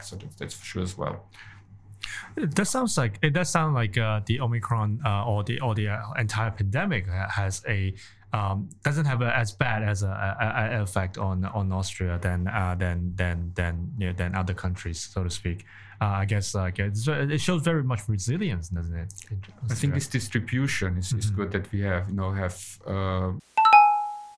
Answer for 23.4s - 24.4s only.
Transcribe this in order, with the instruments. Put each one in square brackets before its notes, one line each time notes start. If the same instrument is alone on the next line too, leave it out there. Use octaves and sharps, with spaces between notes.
[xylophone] A5
E6
G#5